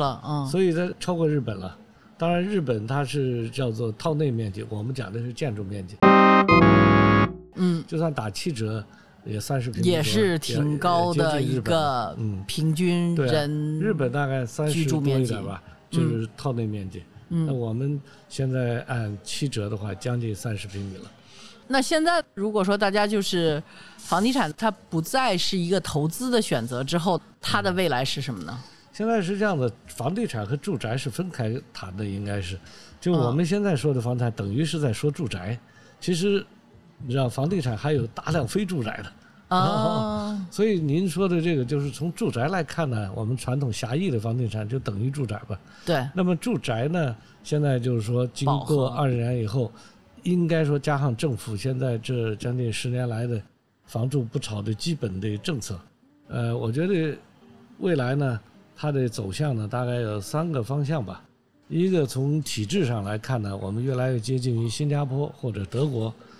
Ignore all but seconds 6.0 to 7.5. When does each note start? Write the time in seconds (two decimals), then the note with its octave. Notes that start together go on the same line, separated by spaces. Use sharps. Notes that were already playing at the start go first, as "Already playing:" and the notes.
6.02 G3 C4 D#4
6.48 B1 E3 C6 D#6
6.61 G#2 C#4